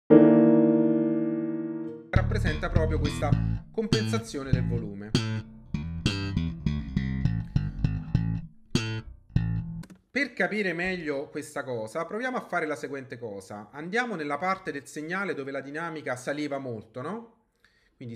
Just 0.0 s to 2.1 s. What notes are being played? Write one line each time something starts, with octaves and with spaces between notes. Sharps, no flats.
D#3 E3 A#3 D4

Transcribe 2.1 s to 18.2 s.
rappresenta proprio questa compensazione del volume. Per capire meglio questa cosa, proviamo a fare la seguente cosa. Andiamo nella parte del segnale dove la dinamica saliva molto, no? Quindi